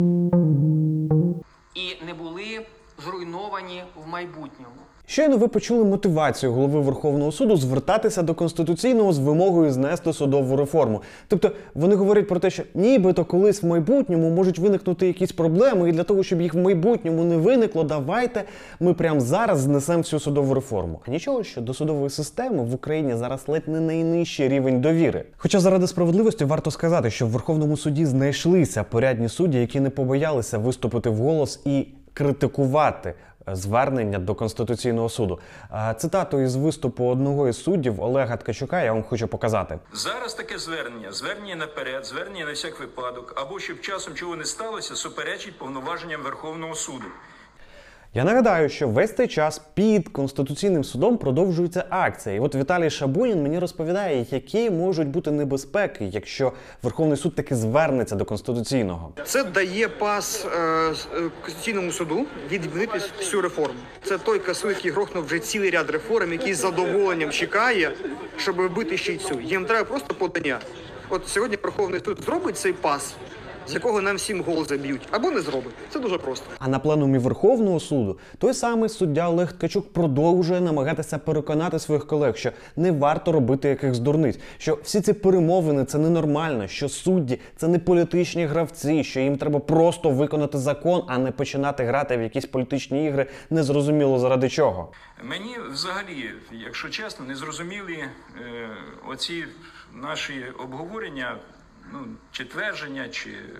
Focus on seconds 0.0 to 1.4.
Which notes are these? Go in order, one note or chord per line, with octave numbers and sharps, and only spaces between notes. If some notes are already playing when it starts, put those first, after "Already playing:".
Already playing: F3
F3
D#3
C#3
D#3
D#3
F3